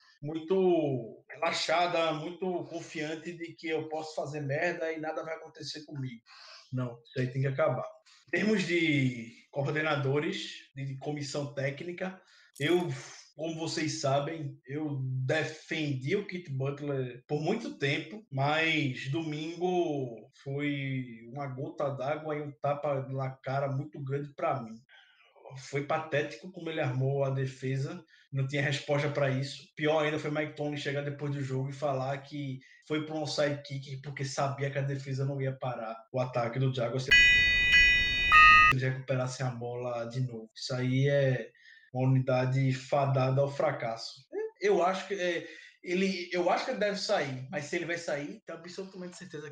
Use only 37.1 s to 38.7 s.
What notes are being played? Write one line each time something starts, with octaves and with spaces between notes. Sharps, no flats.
G#6 B6 D#7 F#7
G#6 B6 D#7 F#7
D#6 A#6 E7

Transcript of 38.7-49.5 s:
eles recuperassem a bola de novo. Isso aí é uma unidade fadada ao fracasso. Eu acho que é, ele, eu acho que ele deve sair, mas se ele vai sair, tenho absolutamente certeza